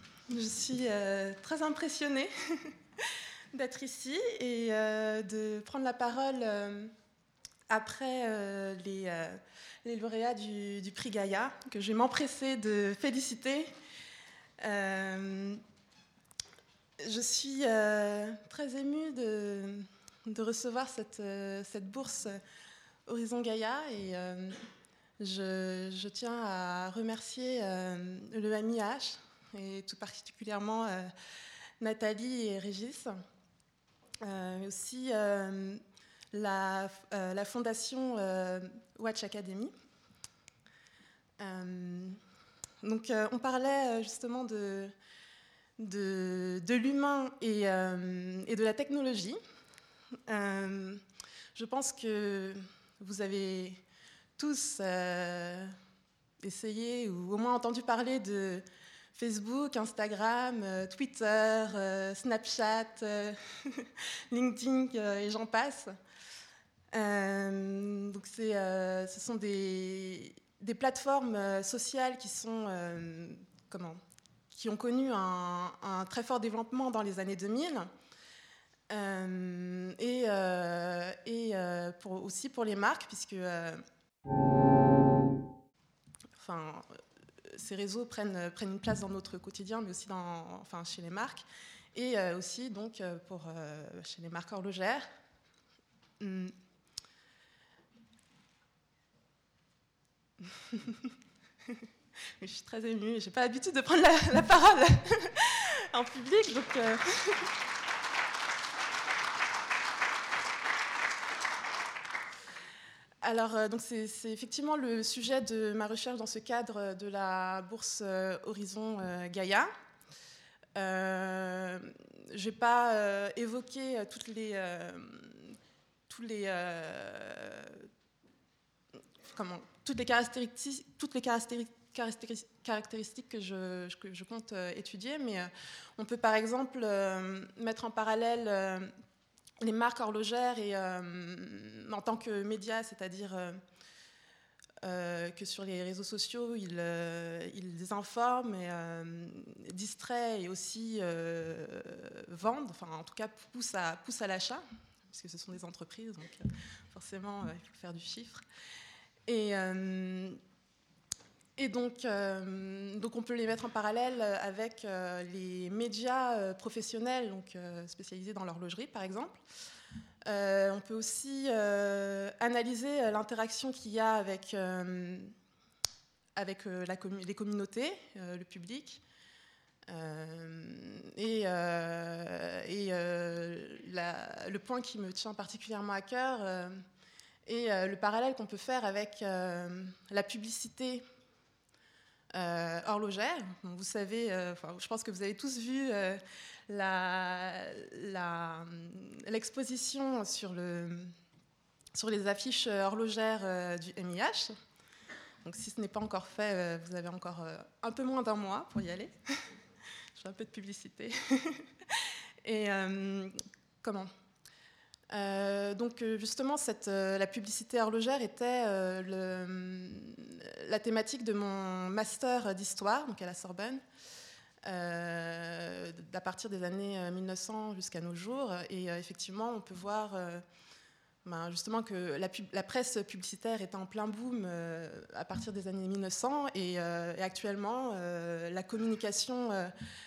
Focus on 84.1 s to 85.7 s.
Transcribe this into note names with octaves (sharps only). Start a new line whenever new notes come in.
A1 D#2 C#3 C4 G5 A5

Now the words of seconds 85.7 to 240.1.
enfin, ces réseaux prennent, prennent une place dans notre quotidien, mais aussi dans, enfin, chez les marques, et euh, aussi donc euh, pour, euh, chez les marques horlogères. Hmm. je suis très émue, j'ai pas l'habitude de prendre la, parole en public, donc. Alors, euh, donc c'est, effectivement le sujet de ma recherche dans ce cadre de la bourse euh, Horizon euh, Gaïa. je ne vais pas évoquer toutes les, les, toutes les caractéristiques, toutes les caractéristiques, caractéristiques que je, que je compte étudier, mais on peut par exemple mettre en parallèle les marques horlogères et euh, en tant que média, c'est-à-dire euh, euh, que sur les réseaux sociaux, ils, ils informent, et, distraient et aussi vendent, enfin en tout cas poussent à, pousse à l'achat, puisque ce sont des entreprises, donc forcément il faut faire du chiffre. Et et donc, euh, donc, on peut les mettre en parallèle avec euh, les médias euh, professionnels, donc spécialisés dans l'horlogerie, par exemple. on peut aussi analyser l'interaction qu'il y a avec, avec les communautés, le public. et, et le point qui me tient particulièrement à cœur est le parallèle qu'on peut faire avec la publicité euh, horlogère. Vous savez, euh, je pense que vous avez tous vu euh, l'exposition sur, sur les affiches horlogères du MIH. Donc si ce n'est pas encore fait, vous avez encore un peu moins d'un mois pour y aller. je fais un peu de publicité. Et comment? Donc justement, cette, la publicité horlogère était la thématique de mon master d'histoire, donc à la Sorbonne. Euh, à partir des années 1900 euh, jusqu'à nos jours. Et euh, effectivement, on peut voir ben, justement que la, presse publicitaire est en plein boom à partir des années 1900 et, actuellement, la communication